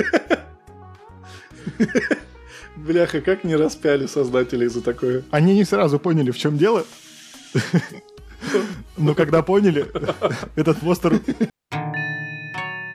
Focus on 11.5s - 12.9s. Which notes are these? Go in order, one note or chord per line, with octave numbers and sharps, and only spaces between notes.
A#2 D3 D#3
A6 D#7
F#3 C#5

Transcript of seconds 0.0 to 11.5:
Бляха, как не распяли создателей за такое. Они не сразу поняли, в чем дело. Но когда поняли, этот постер